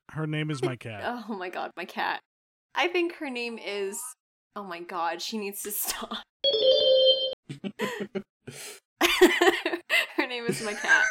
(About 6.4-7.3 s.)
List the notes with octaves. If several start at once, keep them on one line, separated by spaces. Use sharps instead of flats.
C#5
A4
C5
D5
C5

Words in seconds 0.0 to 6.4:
Her name is my cat. Oh my god, my cat. I think her name is. Oh my god, she needs to stop.